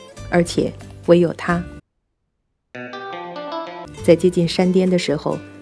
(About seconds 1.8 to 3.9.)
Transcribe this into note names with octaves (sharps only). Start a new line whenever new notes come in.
B2
G4
F3
D4
E4
F3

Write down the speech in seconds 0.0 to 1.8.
而且唯有它